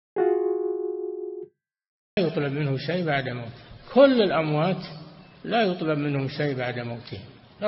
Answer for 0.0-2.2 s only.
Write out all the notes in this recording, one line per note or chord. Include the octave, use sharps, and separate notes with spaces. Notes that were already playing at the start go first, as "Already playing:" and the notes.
F4 F#4 G#4